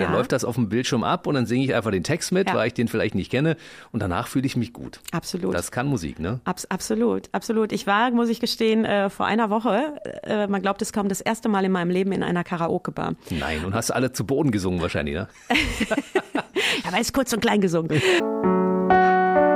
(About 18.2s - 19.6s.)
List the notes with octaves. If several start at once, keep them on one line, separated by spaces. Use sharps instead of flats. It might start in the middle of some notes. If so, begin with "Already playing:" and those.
Already playing: A3 C#4
F#3
F#4
D4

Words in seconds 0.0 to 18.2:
dann läuft das auf dem Bildschirm ab und dann singe ich einfach den Text mit, ja. weil ich den vielleicht nicht kenne und danach fühle ich mich gut. Absolut. Das kann Musik, ne? Abs absolut, absolut. Ich war, muss ich gestehen, äh, vor einer Woche, äh, man glaubt es kaum, das erste Mal in meinem Leben in einer Karaoke-Bar. Nein, und hast alle zu Boden gesungen wahrscheinlich, ne? ja, weil es kurz und klein gesungen.